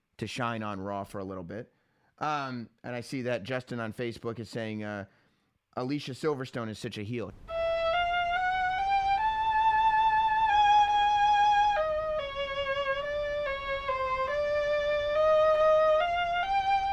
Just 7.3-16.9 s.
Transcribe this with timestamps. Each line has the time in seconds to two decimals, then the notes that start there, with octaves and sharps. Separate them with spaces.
7.51 E5
7.93 F5
8.36 F#5
8.78 G5
9.22 A5
10.49 G#5
10.91 G#5
11.76 D#5
12.19 C#5
13.04 D5
13.46 C#5
13.88 C5
14.31 D5
15.15 D#5
15.58 D#5
16.01 F5
16.43 G5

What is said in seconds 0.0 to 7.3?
to shine on Raw for a little bit. Um, and I see that Justin on Facebook is saying uh, Alicia Silverstone is such a heel.